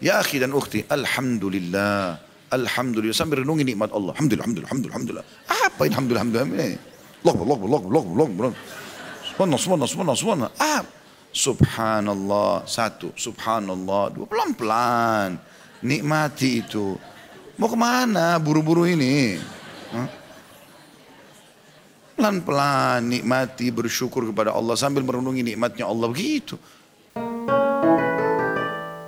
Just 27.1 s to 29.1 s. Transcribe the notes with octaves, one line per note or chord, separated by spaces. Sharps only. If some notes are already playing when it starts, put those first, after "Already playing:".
A#3
C#4
E3
B4
A4
G4
D5